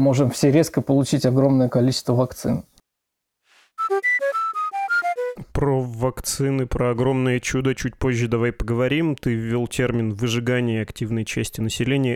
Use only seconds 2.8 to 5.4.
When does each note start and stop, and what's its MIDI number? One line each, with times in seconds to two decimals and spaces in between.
3.79 3.86 88
3.90 3.98 67
4.03 4.17 95
4.20 4.33 73
4.33 4.51 88
4.54 4.68 87
4.72 4.89 79
4.89 5.02 89
5.03 5.12 77
5.17 5.30 71